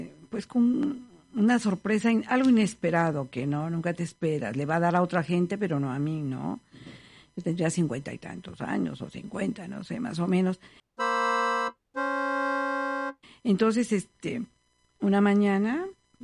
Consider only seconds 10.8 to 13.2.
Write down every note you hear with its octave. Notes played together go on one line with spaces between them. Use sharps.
A#3 C5 B5 E6
C#4 C5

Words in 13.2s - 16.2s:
Entonces, este, una mañana